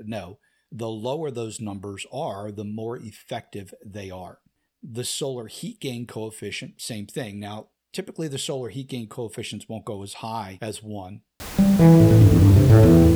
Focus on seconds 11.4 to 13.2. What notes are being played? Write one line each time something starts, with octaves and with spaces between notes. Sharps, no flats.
G3
E3
A2
A2
G2
E2
G2
C3
A2
E2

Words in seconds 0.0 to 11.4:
No, the lower those numbers are, the more effective they are. The solar heat gain coefficient, same thing. Now, typically the solar heat gain coefficients won't go as high as one.